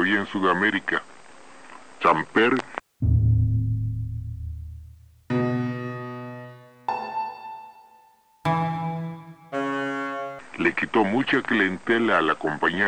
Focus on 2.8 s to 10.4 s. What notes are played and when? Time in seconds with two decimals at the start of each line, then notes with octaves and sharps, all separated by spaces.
3.02 D#1 A2 C4
5.30 B2
6.88 A5
8.45 E3
9.52 C#3